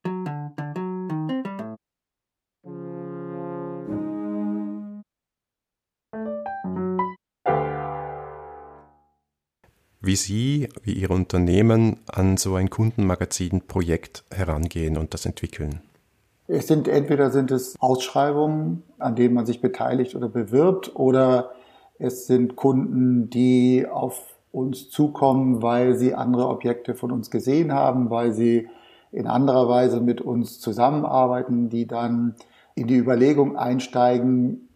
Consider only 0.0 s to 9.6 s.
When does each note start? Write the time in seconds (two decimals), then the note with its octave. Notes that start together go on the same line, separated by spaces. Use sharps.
0.05 F#3
0.26 D3
0.58 D3
0.76 F#3
1.10 D#3
1.29 C4
1.45 G3
1.59 A2
2.66 C#3 F3
3.86 G#3 D#4
6.13 A3
6.26 D5
6.46 G5
6.64 F#2
6.76 F#3
6.99 B5
7.46 D2 A3 G4 B4 F5 F#5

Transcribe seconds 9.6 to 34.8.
wie Sie, wie Ihr Unternehmen an so ein Kundenmagazin-Projekt herangehen und das entwickeln. Es sind entweder sind es Ausschreibungen, an denen man sich beteiligt oder bewirbt, oder es sind Kunden, die auf uns zukommen, weil sie andere Objekte von uns gesehen haben, weil sie in anderer Weise mit uns zusammenarbeiten, die dann in die Überlegung einsteigen,